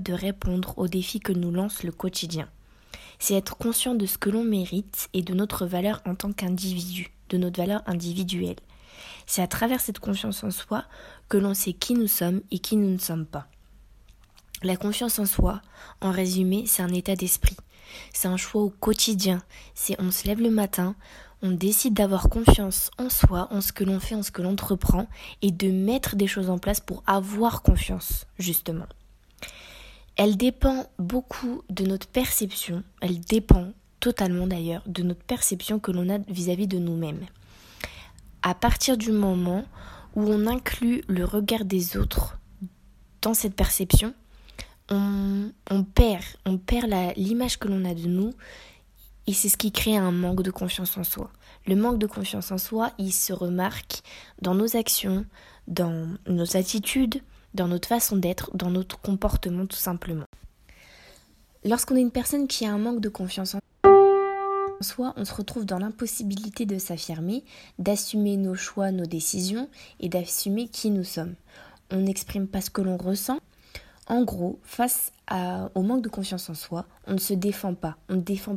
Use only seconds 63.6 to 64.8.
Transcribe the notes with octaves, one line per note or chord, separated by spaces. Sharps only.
G4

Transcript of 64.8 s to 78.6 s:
soi, on se retrouve dans l'impossibilité de s'affirmer, d'assumer nos choix, nos décisions et d'assumer qui nous sommes. On n'exprime pas ce que l'on ressent, en gros, face au manque de confiance en soi, on ne se défend pas, on ne défend